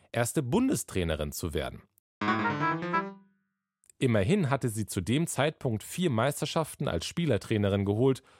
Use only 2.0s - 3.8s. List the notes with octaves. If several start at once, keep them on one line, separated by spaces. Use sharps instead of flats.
G#2
A2 F#4
G#2
A#4
D3
D#3 E4
E3
F3
G3 E4